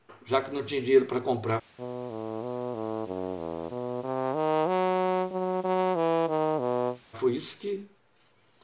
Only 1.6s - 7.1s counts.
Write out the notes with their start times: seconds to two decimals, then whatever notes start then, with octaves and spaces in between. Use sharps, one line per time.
1.78 B2
2.10 A2
2.42 B2
2.74 A2
3.07 F#2
3.38 E2
3.71 B2
4.03 C3
4.35 D#3
4.67 F#3
5.31 F#3
5.64 F#3
5.96 E3
6.28 D#3
6.60 B2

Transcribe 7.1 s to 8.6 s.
Foi isso que